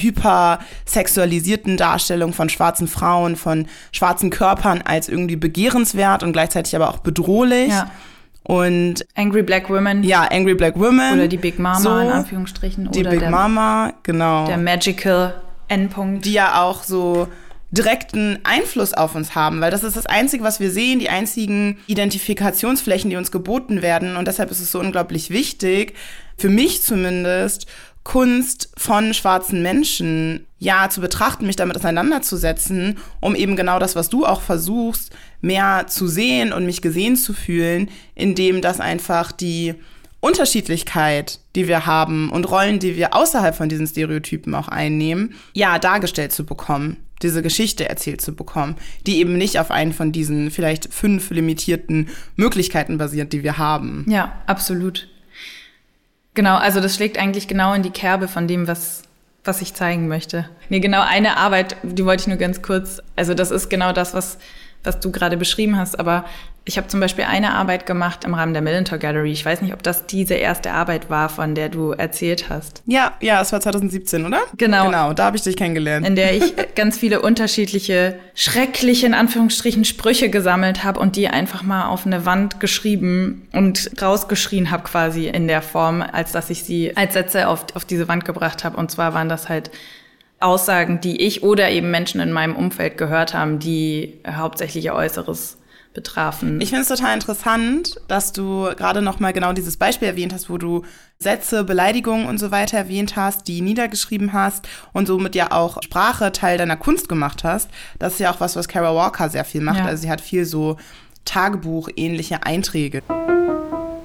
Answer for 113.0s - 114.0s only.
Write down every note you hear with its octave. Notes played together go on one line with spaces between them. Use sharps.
E4
F4
D#4
E4